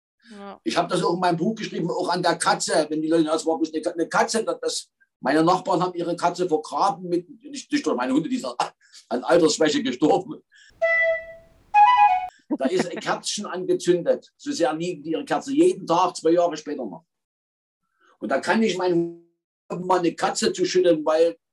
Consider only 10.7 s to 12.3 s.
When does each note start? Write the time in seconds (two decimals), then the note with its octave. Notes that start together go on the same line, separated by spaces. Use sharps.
10.82 E5
11.74 G#5
11.86 B5
11.97 G#5
12.08 F#5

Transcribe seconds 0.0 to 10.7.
Ja. Ich habe das auch in meinem Buch geschrieben, auch an der Katze, wenn die Leute, das war eine Katze, das, meine Nachbarn haben ihre Katze vergraben, mit, nicht, nicht durch meine Hunde, die sind an Altersschwäche gestorben.